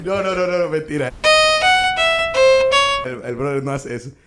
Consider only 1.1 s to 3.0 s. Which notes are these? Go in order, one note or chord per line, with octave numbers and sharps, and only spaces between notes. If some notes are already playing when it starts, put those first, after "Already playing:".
D#5
F#5
E5
C5
C#5